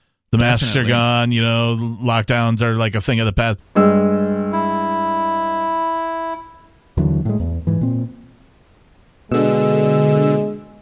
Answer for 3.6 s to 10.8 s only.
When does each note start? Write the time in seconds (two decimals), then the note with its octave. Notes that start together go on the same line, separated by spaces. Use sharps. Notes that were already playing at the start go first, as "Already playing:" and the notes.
3.75 G2 G#3 E6
4.53 E4
6.97 D#2 D3 E3 F#3
7.25 A2 G#3
7.40 E2
7.67 G#2 E3
7.81 A#2 C4
9.32 B2 D3 G#3 E6